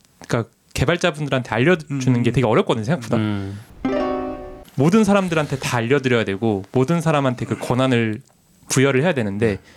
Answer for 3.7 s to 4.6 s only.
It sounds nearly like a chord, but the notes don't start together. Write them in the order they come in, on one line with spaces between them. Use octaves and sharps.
C4 G4 D5 D#4 F#4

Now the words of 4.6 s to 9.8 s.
모든 사람들한테 다 알려드려야 되고 모든 사람한테 그 권한을 부여를 해야 되는데